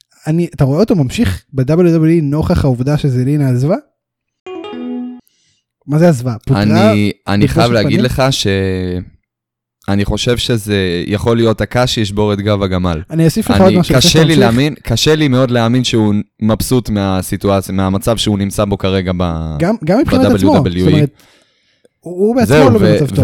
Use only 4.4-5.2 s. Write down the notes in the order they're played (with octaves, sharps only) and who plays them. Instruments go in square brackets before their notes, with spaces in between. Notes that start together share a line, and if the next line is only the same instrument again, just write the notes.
[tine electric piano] F#4
E4
G#4
B3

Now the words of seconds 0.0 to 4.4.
אני, אתה רואה אותו ממשיך ב-WWE נוכח העובדה שזלינה עזבה?